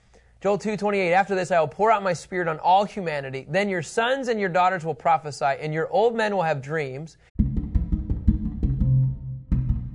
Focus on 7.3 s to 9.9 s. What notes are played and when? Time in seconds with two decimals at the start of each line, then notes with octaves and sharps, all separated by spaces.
7.39 C#3
7.57 D3
7.75 E3
7.92 D#3
8.10 E3
8.27 D#3
8.45 D3
8.63 C#3
8.80 C3
9.52 B2
9.69 A#2